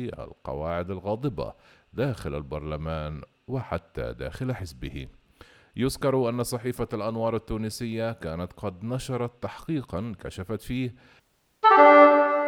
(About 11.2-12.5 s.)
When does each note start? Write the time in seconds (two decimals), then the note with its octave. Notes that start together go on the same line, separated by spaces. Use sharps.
11.64 A4
11.71 G4
11.77 D4